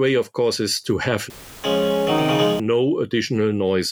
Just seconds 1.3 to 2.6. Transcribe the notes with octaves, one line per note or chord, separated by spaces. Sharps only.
F3 G#3 C#4
D#3 F#3 D#4
C3 D#3
C#3 F3
F3 G#3